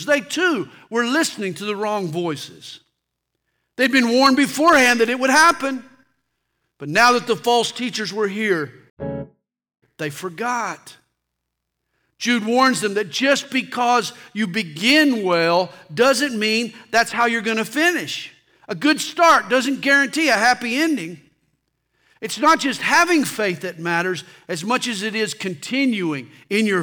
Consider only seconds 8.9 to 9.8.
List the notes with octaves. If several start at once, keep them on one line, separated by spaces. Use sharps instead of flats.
D#2 C#3 F#3 A3 C#4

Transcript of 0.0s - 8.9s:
They too were listening to the wrong voices. They'd been warned beforehand that it would happen. But now that the false teachers were here,